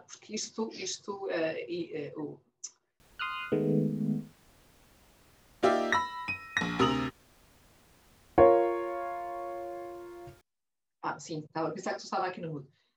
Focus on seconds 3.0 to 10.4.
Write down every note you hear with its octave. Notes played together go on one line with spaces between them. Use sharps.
C6 D#6 F6 F#6
D#3 G#3 A3 B3
A#3 D#4 F4 G4 D5 E5
B5 E6 A#6
D#7
A#1 A#6
D2 C3 A#4 D#6 F7 F#7
F4 A#4 C#5